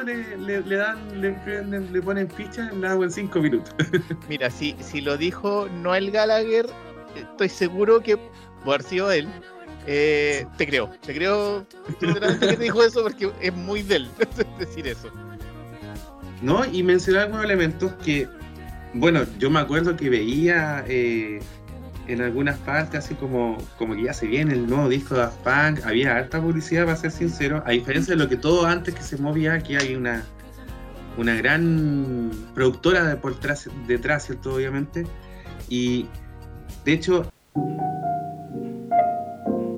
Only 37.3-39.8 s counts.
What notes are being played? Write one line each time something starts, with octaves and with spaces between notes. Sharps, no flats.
C3 D#3 F#3 F#5
F#5
F5
C3 F#3 A#3
F5
D#5
G#2 F3 A#3 C5